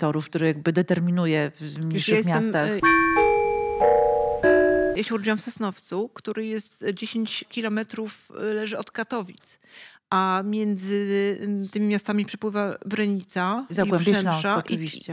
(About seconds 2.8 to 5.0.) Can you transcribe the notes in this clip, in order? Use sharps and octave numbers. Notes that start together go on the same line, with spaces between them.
E4 C#6 G6 A6 A#6 D7
G#4 A#4 G#5 D7
A#4 B4 D5 F#5 G#5
D#4 F#4 D5 E5 G#6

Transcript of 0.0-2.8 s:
torów, który jakby determinuje w mniejszych ja miastach.